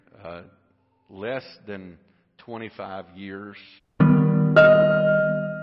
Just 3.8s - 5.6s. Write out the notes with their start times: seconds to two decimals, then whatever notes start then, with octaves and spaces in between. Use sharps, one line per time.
4.00 D#3 G3 B3
4.56 D#5 F6